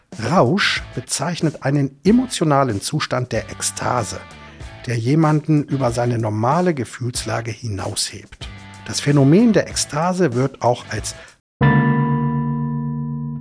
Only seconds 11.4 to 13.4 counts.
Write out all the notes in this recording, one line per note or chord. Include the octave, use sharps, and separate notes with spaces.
C#2 D3 A#3 B5 A6